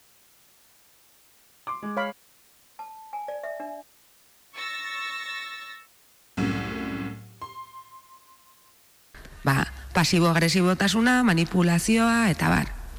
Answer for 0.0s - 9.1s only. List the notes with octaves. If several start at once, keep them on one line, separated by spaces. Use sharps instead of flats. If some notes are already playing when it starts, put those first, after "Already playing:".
C6 D6
G#3
C#5 F5 B5
A5
G#5
D5
E5
D4
C#6 E6 A6 A#6
C2 F#2 A2
C6